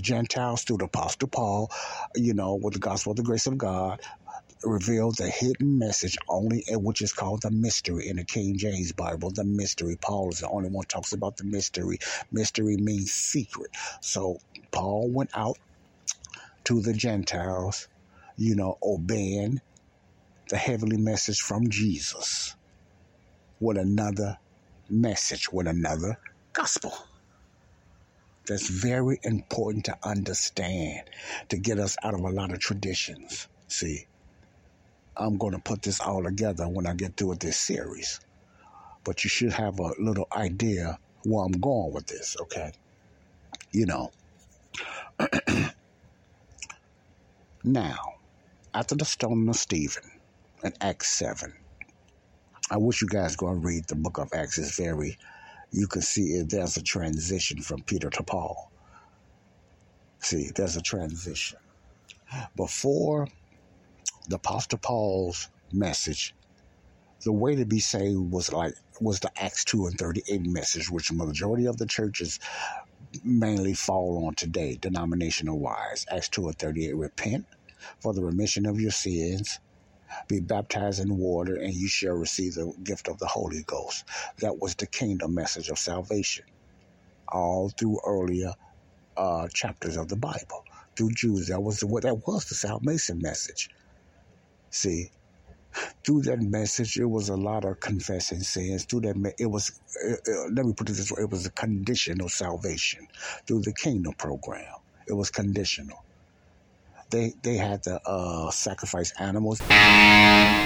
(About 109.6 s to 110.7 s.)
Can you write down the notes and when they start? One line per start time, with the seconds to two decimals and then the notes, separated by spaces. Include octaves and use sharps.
109.71 G#2